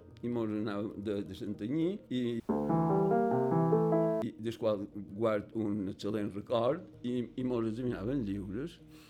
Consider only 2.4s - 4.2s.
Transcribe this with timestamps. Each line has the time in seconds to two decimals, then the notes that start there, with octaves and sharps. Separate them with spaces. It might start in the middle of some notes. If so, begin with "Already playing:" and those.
2.49 D2
2.69 E3
2.89 G3
3.11 A#3
3.31 C3
3.51 E3
3.72 A3
3.92 E4